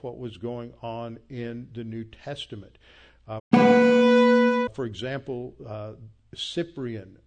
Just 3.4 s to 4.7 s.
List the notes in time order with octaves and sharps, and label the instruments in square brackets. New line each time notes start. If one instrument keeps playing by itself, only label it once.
[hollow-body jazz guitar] A#3 F#5 [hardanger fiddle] B4